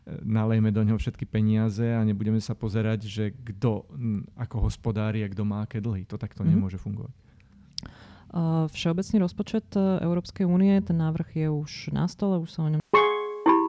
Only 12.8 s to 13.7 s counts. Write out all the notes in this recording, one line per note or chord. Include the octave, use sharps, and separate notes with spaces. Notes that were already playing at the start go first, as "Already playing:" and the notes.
G#4 C6 C#6
E4 G4 B5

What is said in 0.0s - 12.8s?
nalejme do neho všetky peniaze a nebudeme sa pozerať, že kto ako hospodári a kto má aké dlhy. To takto mm-hmm. nemôže fungovať. Všeobecný rozpočet e, Európskej únie, ten návrh je už na stole, už sa o ňom